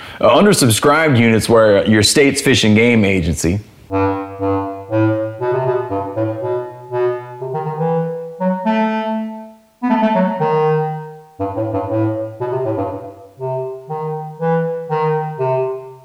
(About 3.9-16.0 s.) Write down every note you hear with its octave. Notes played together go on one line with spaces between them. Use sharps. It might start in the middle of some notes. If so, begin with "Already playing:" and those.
G2
G2
A2
B2
C3
B2
G2
A2
B2
B2
C3
D#3
D#3
E3
F#3
A3
B3
A3
A3
F#3
D#3
G2
A2
G2
A2
B2
C3
A2
G2
C3
D#3
E3
D#3
C3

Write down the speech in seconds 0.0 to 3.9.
Uh, undersubscribed units where your state's fish and game agency